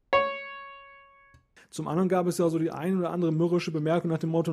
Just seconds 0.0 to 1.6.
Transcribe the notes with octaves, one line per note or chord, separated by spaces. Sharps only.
C#5